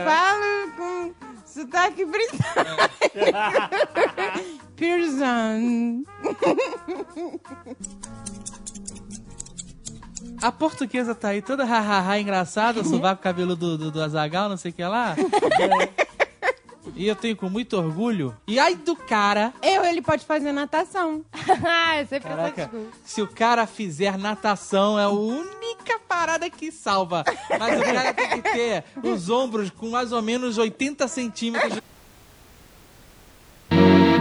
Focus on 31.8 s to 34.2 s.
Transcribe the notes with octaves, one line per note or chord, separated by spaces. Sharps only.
F#2 E3 A#3